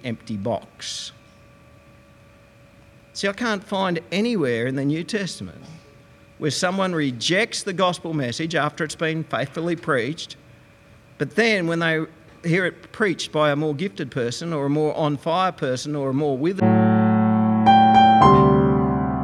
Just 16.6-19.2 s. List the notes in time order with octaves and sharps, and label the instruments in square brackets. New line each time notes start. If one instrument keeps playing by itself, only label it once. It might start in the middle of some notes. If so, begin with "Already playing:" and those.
Already playing: [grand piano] A2 F#3
G5
G5
D2 C3 G3 C6